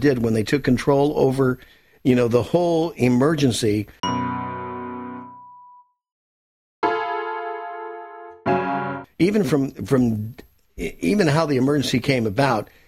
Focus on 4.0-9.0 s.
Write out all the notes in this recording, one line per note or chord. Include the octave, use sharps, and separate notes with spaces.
F#2 B2 B5
F4 G#4 A4 F5 B5
G2 C#3 F#3 F5 G#5 E7